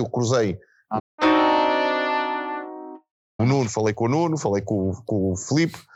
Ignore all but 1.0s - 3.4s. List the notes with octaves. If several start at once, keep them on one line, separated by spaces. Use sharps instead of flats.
C4 D4 D#4 F#4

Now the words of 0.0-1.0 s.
Eu cruzei ah.